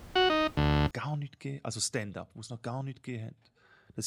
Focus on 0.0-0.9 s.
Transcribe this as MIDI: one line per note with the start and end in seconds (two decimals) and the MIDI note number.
0.16 0.29 66
0.30 0.47 63
0.57 0.86 38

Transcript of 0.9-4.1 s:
gar nicht gegeben also Stand-up, wo es noch gar nicht gegeben hat. Das